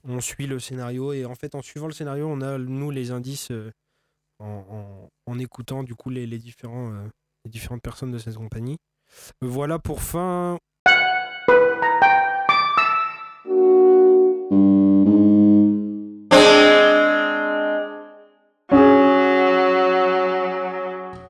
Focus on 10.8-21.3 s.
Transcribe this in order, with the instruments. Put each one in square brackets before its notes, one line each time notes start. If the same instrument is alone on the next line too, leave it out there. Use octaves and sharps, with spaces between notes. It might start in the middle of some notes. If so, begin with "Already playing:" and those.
[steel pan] F#5
B4
A#5
G5
D6
E6
[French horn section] A#3 D4 F#4
[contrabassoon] G2
G#2
[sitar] G#3 C4 D4
[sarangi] F#3 [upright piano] C#4 G#4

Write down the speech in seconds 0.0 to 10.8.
On suit le scénario et en fait, en suivant le scénario, on a nous les indices euh, en, en- en écoutant du coup les, les différents, euh, les différentes personnes de cette compagnie. Voilà pour fin